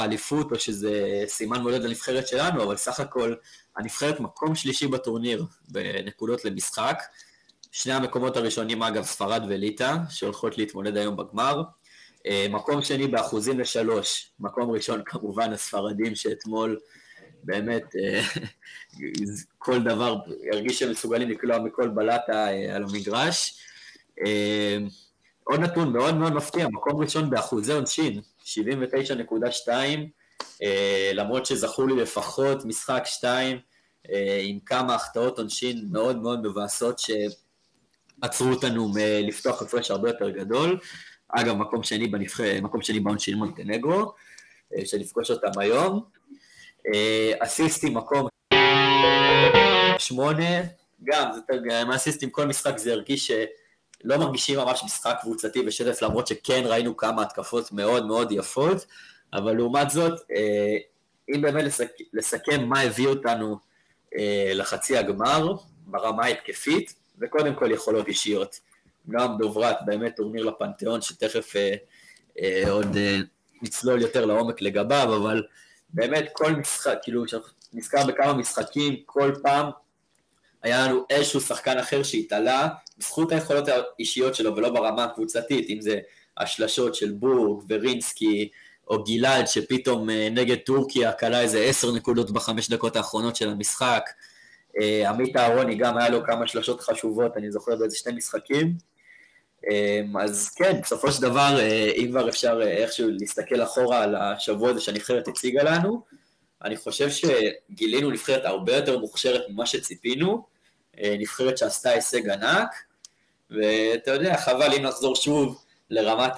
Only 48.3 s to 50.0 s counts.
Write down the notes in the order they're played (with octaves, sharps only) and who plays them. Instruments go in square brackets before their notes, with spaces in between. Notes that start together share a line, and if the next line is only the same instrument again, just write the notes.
[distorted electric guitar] C#3 [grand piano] G4
[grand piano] B4
A#4
B4
[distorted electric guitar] G3 [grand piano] A#4
[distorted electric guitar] F#3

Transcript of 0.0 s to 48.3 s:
האליפות או שזה סימן מעודד לנבחרת שלנו, אבל סך הכל הנבחרת מקום שלישי בטורניר בנקודות למשחק. שני המקומות הראשונים, אגב, ספרד וליטא, שהולכות להתמודד היום בגמר. אה, מקום שני באחוזים לשלוש, מקום ראשון כמובן הספרדים שאתמול באמת כל דבר, הרגיש שהם מסוגלים לקלוע מכל בלטה על המגרש. עוד נתון מאוד מאוד מפתיע, מקום ראשון באחוזי עונשין, 79.2, אה, למרות שזכו לי לפחות משחק שתיים, אה, עם כמה החטאות עונשין מאוד מאוד מבאסות שעצרו אותנו מלפתוח הפרש הרבה יותר גדול. אגב, מקום שני, בנבח... מקום שני בעונשין מונטנגרו, אה, שנפגוש אותם היום. אסיסטים מקום